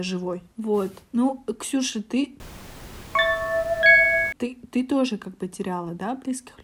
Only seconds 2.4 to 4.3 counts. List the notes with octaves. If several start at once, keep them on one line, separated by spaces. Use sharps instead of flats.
E5 C#6 A6
G#6 C#7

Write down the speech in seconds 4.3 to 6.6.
ты, ты тоже как бы теряла, да, близких